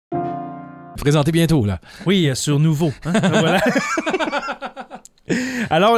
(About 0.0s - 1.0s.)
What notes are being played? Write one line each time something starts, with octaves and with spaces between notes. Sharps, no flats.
F2 D3 F3 F4